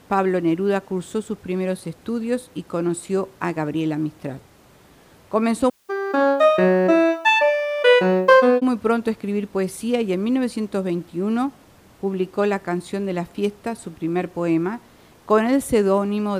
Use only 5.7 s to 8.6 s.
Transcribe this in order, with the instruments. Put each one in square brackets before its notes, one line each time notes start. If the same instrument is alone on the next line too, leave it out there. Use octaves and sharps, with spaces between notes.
[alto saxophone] G4
C#4
D#5
F#3
E4
A5
D5
B4
F#3
C5
B3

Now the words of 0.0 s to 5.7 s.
Pablo Neruda cursó sus primeros estudios y conoció a Gabriela Mistral. Comenzó